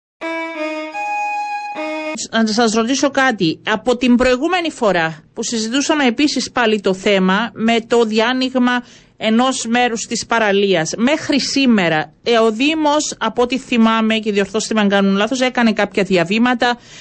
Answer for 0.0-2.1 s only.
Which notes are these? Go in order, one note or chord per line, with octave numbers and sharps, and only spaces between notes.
E4
D#4
G#5
D#4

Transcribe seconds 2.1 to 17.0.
να σας ρωτήσω κάτι. Από την προηγούμενη φορά που συζητούσαμε επίσης πάλι το θέμα με το διάνοιγμα ενός μέρους της παραλίας μέχρι σήμερα ε, ο Δήμος από ό,τι θυμάμαι και διορθώστε με αν κάνουν λάθος έκανε κάποια διαβήματα,